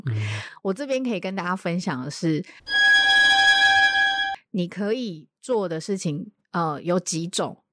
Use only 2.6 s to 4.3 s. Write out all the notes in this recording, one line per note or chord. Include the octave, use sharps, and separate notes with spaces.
G5 G#6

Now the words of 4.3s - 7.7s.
你可以做的事情，呃，有几种。